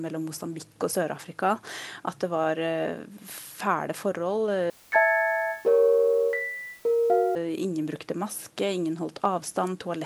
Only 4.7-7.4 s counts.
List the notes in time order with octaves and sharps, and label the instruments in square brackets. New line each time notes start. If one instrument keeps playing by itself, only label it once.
[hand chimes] E5 A5 G#6 A6 C#7
G4 A#4 C#5
B6
A#4
F#4 F5